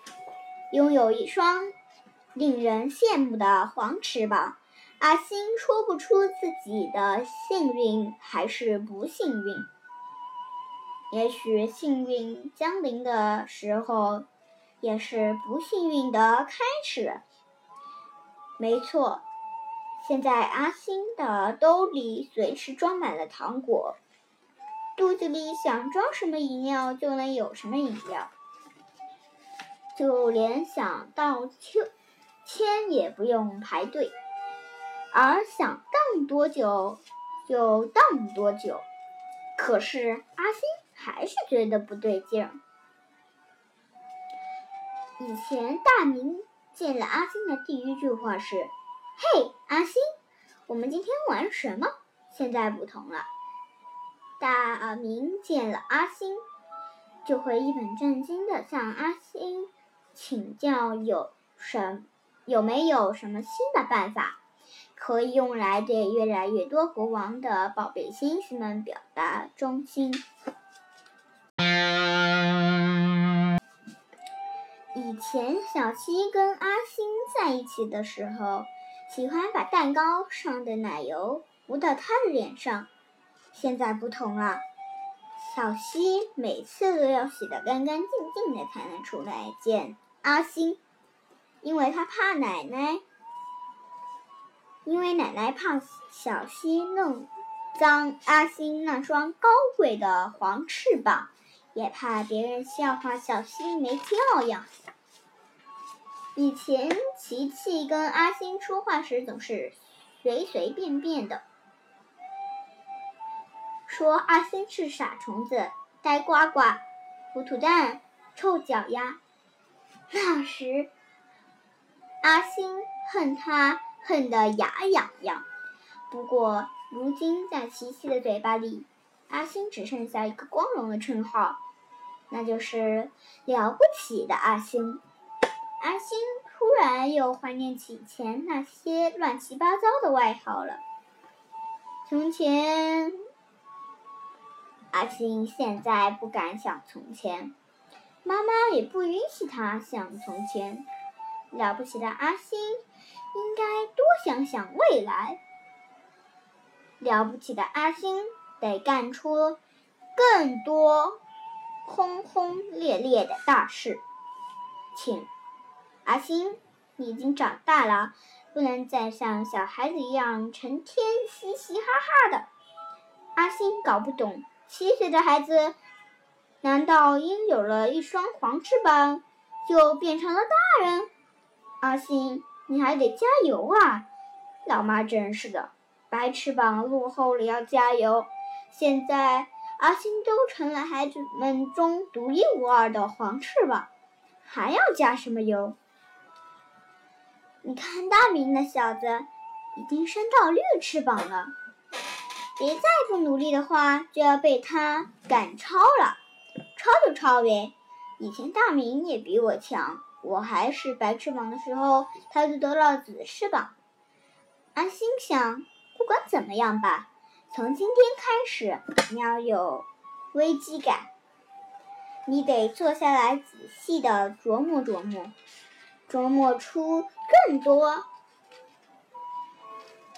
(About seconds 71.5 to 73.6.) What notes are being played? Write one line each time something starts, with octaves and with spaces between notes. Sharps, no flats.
F3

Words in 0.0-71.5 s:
：“拥有一双令人羡慕的黄翅膀。”阿星说不出自己的幸运还是不幸运。也许幸运降临的时候，也是不幸运的开始。没错，现在阿星的兜里随时装满了糖果。肚子里想装什么饮料就能有什么饮料，就连想荡秋千也不用排队，而想荡多久就荡多久。可是阿星还是觉得不对劲儿。以前大明见了阿星的第一句话是：“嘿，阿星，我们今天玩什么？”现在不同了。大明见了阿星，就会一本正经的向阿星请教有什有没有什么新的办法，可以用来对越来越多国王的宝贝星星们表达忠心。